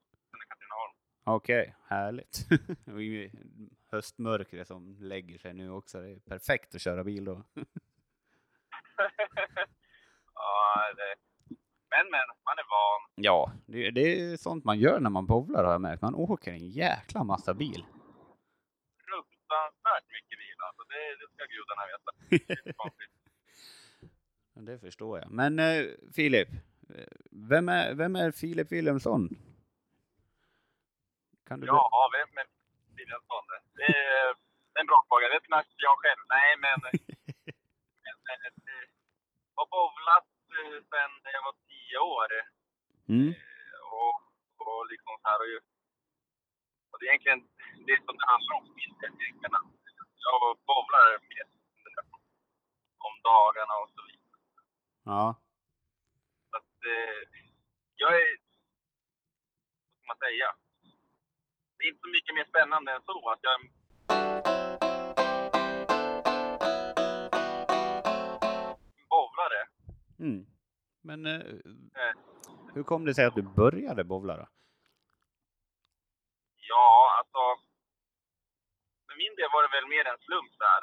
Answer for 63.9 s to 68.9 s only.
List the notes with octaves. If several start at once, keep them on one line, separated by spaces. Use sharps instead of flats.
E3 G3 D4 F#4 A4
F#3 C4 E4
F#3 C4 E4
E3 G3 C4 G4 C5
E3 G3 C4 G4 C5
E3 B3 D4 A4 C5
E3 B3 D4 A4 C5
F#3 B3 E4
F#3 B3 E4
E3 G3 B3 F#4
E3 G3 B3 F#4
F#3 A3 C4
F#3 A3 C4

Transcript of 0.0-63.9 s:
Katrineholm. Okej, härligt. Är ju höstmörkret som lägger sig nu också. Det är perfekt att köra bil då. ja, det, men, men, man är van. Ja, det, det är sånt man gör när man bowlar har jag märkt. Man åker en jäkla massa bil. Fruktansvärt mycket bil alltså. Det, det ska gudarna veta. Det är konstigt. Det förstår jag. Men eh, Filip, eh, vem är, vem är Filip Wilhelmsson? Kan du Ja, vem Wilhelmsson? Det är en bra fråga. Det är knappt jag själv. Nej, men... men, men har bowlat eh, sedan jag var tio år. Mm. Eh, Och, och liksom så här. Och, och det är egentligen det som det handlar om. Egentligen. Jag bowlar mer om dagarna och så vidare. Ja. Så att, eh, jag är... Vad ska man säga? Det är inte så mycket mer spännande än så att jag är en